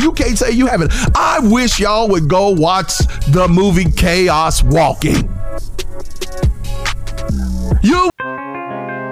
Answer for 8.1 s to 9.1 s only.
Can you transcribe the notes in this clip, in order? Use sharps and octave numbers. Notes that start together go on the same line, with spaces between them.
C3 C5
C#3 C#4
F4
C3 G#3
C5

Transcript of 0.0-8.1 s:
you can't say you haven't. I wish y'all would go watch the movie Chaos Walking. You